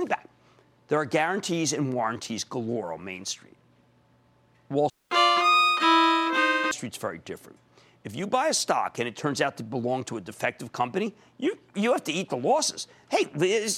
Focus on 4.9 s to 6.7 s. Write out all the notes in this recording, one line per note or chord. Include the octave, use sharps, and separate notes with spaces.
F4 D5
D#6
E4 D#5
D#4 C5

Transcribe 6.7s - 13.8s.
Street's very different. If you buy a stock and it turns out to belong to a defective company, you, you have to eat the losses. Hey, it's